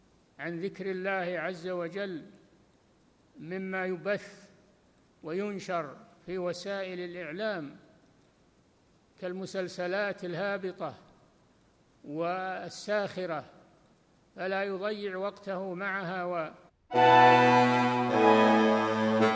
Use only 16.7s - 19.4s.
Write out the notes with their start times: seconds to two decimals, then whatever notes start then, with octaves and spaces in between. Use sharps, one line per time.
16.95 B2 E4 B4 F#5 A5
18.10 A2 B3 E4 A4 D#5 G#5
19.20 A2